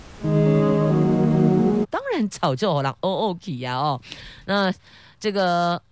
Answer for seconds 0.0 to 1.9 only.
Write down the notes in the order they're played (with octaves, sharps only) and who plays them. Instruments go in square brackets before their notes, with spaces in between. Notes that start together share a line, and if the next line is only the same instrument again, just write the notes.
[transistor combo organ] D#3 [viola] G#3
[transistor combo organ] C#4
D#3
[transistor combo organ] F#3 [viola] A#3
[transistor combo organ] D#3
F#3
G#3